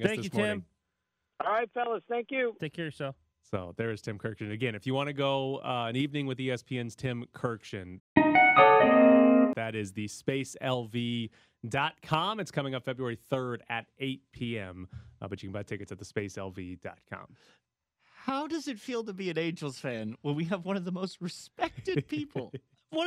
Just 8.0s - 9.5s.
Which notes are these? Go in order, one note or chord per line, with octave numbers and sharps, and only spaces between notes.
D#4
F#5
A4 C#5 F#5 D6 D#6
A#3 C4 G#4 D#5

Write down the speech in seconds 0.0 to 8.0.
us Thank this you, morning. Tim. All right, fellas. Thank you. Take care of yourself. So there is Tim Kurkjian. Again, if you want to go uh, an evening with ESPN's Tim Kurkjian,